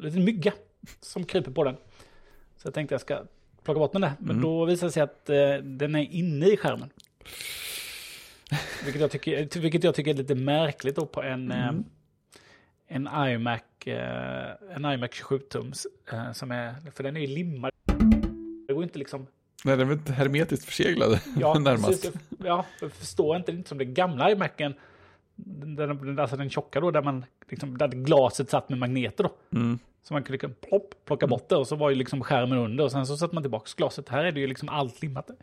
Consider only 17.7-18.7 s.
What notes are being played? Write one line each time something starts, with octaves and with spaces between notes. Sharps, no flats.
D4
A3
D4
E4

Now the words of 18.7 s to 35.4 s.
det går inte liksom... Nej, den är väl hermetiskt förseglad Ja, närmast. precis, ja, jag förstår inte, det är inte som den gamla iMacen. Den, alltså den tjocka då, där man liksom, där glaset satt med magneter då. Mm. Så man kunde liksom plopp, plocka bort det och så var ju liksom skärmen under och sen så satte man tillbaka glaset. Här är det ju liksom allt limmat.